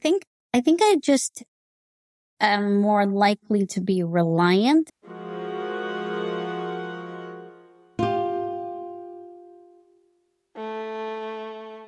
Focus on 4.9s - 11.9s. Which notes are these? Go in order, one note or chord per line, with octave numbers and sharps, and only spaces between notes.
F3 G#3 F#4 A#4 F#5
F4 G4
A3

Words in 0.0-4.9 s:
think, I think I just am more likely to be reliant